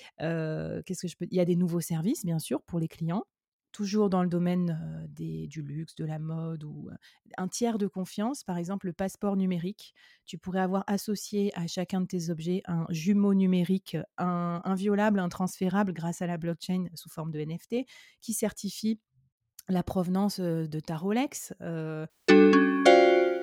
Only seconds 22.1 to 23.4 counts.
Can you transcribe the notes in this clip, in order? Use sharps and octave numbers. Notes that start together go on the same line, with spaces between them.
G3 D4 F#4 A4
C#4
F4 F#4 C5 D5 F5 G5